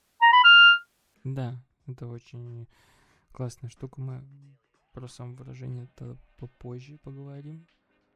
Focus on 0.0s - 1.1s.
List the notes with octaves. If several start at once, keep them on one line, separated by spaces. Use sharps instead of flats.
A#5
B5
F6